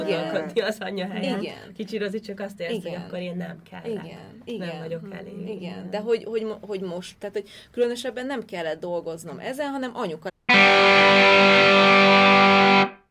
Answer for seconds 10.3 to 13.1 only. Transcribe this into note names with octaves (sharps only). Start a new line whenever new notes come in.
G3 B3